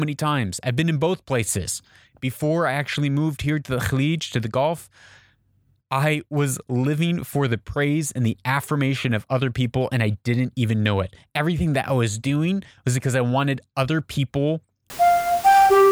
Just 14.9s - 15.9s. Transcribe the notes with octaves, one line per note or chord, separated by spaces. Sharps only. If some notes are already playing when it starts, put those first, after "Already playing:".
F5
G5
G4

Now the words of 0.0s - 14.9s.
many times. I've been in both places. Before I actually moved here to the Khalij, to the Gulf, I was living for the praise and the affirmation of other people, and I didn't even know it. Everything that I was doing was because I wanted other people